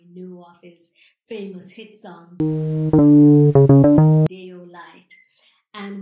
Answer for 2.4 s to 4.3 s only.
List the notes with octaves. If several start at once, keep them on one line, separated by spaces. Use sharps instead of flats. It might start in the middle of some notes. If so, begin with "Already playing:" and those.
Already playing: D#3
D#3
D3
C#3
C#3
D3
D#3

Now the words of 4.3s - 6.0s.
Day-O Light. And